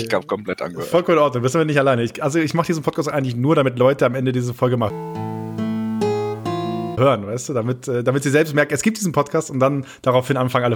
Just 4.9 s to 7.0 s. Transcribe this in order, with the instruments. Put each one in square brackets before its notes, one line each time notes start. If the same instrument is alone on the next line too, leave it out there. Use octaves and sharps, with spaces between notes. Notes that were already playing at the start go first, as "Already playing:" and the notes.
Already playing: [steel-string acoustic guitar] E3 A4
A2
A3
A2 G#4
E3 F4